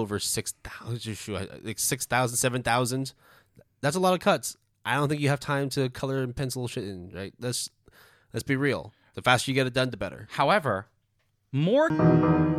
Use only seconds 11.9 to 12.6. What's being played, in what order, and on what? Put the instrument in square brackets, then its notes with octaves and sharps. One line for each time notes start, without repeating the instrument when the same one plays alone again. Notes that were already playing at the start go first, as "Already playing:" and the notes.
Already playing: [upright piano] D#3
[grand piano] E2 B2
E2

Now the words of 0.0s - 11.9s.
over 6,000 like 6,000 7,000. That's a lot of cuts. I don't think you have time to color and pencil shit in, right? Let's let's be real. The faster you get it done, the better. However, more